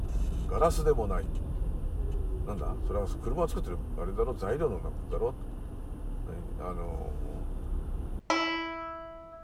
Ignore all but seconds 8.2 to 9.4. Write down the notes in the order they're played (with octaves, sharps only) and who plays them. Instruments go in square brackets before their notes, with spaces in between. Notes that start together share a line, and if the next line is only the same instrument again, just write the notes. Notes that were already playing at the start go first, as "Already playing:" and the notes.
[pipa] E4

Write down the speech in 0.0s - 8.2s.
ガラスでもない。なんだそれは車を作ってるあれだろ材料の中だろ。あの